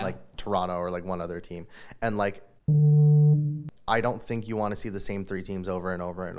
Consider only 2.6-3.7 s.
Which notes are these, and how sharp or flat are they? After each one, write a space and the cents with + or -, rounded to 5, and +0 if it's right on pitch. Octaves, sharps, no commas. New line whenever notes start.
D3 +25